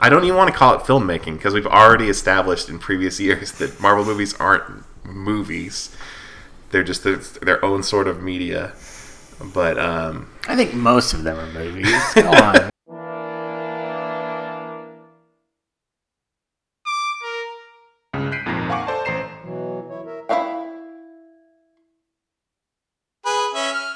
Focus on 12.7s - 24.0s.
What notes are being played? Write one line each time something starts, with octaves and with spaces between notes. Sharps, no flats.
E3 A#3 D4
D6
A#4
C#2 G2 C#3
F#6 G6 B6 C7 D7 D#7
G#1 F2 A#2 D#3 A#4 A#6
F5 F#5 G#5 C#6 D6 F#6
A4 C5 D5 A5
A1 C5 A#5 C7 E7
B2 E3 F#3
E4 C#5
A#4 E5
E4 A#4 E5 F5 G5
G#4 B4
C#4 E5
F6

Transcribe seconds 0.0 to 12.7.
I don't even want to call it filmmaking because we've already established in previous years that Marvel movies aren't movies; they're just their, their own sort of media. But um, I think most of them are movies. Go on.